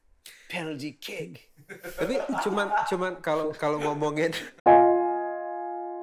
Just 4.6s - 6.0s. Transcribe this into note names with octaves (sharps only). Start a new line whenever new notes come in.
F4 D#5 G#5